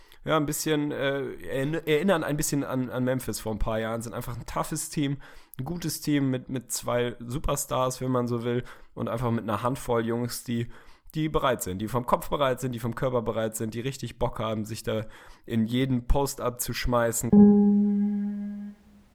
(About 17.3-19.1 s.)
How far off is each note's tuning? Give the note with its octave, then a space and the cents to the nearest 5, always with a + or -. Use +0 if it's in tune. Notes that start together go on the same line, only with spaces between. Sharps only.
G#3 -25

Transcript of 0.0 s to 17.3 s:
ja, ein bisschen, äh, erinnern ein bisschen an, an Memphis vor ein paar Jahren, sind einfach ein toughes Team, ein gutes Team mit, mit zwei Superstars, wenn man so will, und einfach mit einer Handvoll Jungs, die die bereit sind, die vom Kopf bereit sind, die vom Körper bereit sind, die richtig Bock haben, sich da in jeden Post abzuschmeißen.